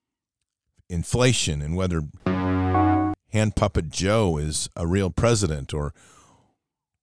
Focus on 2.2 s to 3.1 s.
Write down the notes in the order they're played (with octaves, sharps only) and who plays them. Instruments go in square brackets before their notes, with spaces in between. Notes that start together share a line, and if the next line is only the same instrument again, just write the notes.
[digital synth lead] F#2
[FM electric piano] D#4 F#5 C#6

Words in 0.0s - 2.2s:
inflation and whether